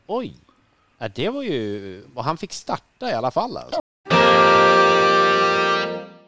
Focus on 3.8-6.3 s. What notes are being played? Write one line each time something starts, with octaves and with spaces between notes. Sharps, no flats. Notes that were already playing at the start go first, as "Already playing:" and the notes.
F2 G3 A#3 G4 A5 D6